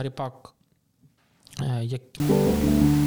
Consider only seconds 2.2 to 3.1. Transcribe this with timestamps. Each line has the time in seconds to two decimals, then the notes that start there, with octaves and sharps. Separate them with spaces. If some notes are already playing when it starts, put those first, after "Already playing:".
Already playing: D3
2.29 G3 B3 D4 A4
2.46 D2
2.63 D3 A3
2.81 D3